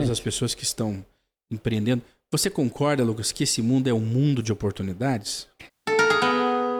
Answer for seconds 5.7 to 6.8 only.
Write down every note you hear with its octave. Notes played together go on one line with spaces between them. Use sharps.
A4
A#4
G#4
B3